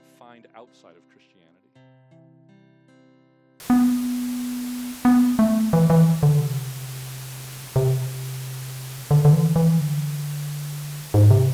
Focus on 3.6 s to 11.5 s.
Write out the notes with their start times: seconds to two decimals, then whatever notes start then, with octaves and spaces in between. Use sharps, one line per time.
3.70 B3
5.05 B3
5.39 A3
5.73 E3
5.90 E3
6.23 D3
6.40 C3
7.76 C3
9.11 D3
9.25 D3
9.33 E3
9.56 E3
9.79 D3
11.14 G#2
11.31 C3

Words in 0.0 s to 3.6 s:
find outside of Christianity.